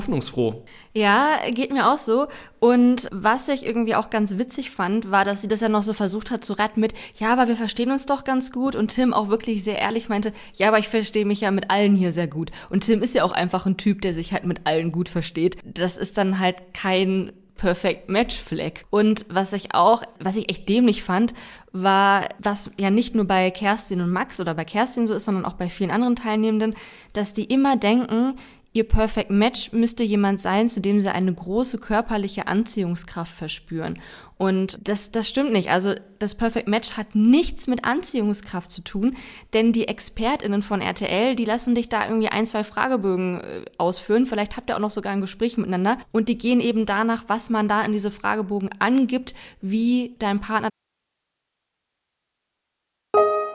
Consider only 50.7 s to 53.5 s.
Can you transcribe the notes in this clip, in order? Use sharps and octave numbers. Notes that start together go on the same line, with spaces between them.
G#4 D#5 D#6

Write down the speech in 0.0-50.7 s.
hoffnungsfroh. Ja, geht mir auch so. Und was ich irgendwie auch ganz witzig fand, war, dass sie das ja noch so versucht hat zu retten mit, ja, aber wir verstehen uns doch ganz gut. Und Tim auch wirklich sehr ehrlich meinte, ja, aber ich verstehe mich ja mit allen hier sehr gut. Und Tim ist ja auch einfach ein Typ, der sich halt mit allen gut versteht. Das ist dann halt kein Perfect Match Fleck. Und was ich auch, was ich echt dämlich fand, war, was ja nicht nur bei Kerstin und Max oder bei Kerstin so ist, sondern auch bei vielen anderen Teilnehmenden, dass die immer denken, Ihr Perfect Match müsste jemand sein, zu dem sie eine große körperliche Anziehungskraft verspüren. Und das, das stimmt nicht. Also das Perfect Match hat nichts mit Anziehungskraft zu tun, denn die ExpertInnen von RTL, die lassen dich da irgendwie ein, zwei Fragebögen äh, ausführen. Vielleicht habt ihr auch noch sogar ein Gespräch miteinander. Und die gehen eben danach, was man da in diese Fragebogen angibt, wie dein Partner,